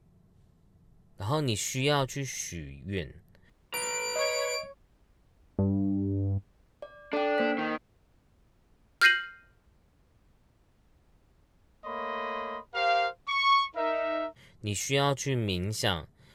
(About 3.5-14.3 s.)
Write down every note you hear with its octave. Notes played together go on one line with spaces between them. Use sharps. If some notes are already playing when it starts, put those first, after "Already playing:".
B4 A#5 D7
C#5 D#5
G2
D5
D4 A4 G5
A#3 C5 B6
D#3
F6 G6 A#6 C7 D#7 F#7
A3 A#3 C#5 D#5 B5 C6
G4 A#4 C5 F5
C#6
D#4 A#4 E5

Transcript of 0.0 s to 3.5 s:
然后你需要去许愿，